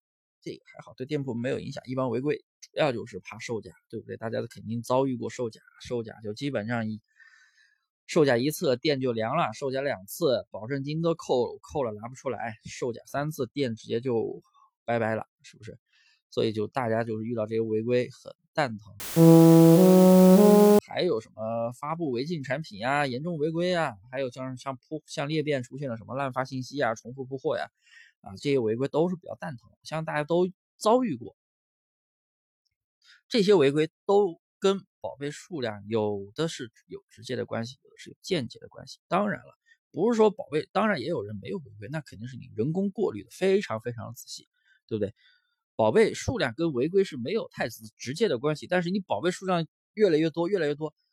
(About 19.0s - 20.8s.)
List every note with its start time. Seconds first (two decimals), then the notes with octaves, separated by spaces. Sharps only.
19.17 E3
19.77 F#3
20.37 G#3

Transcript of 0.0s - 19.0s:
这个还好，对店铺没有影响。一般违规主要就是怕售假，对不对？大家都肯定遭遇过售假，售假就基本上一售假一次店就凉了，售假两次保证金都扣扣了拿不出来，售假三次店直接就拜拜了，是不是？所以就大家就是遇到这些违规很蛋疼。